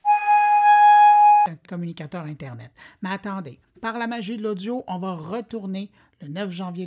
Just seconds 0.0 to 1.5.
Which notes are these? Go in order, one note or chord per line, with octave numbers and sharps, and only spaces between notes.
G#5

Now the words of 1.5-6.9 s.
un communicateur Internet. Mais attendez, par la magie de l'audio, on va retourner le 9 janvier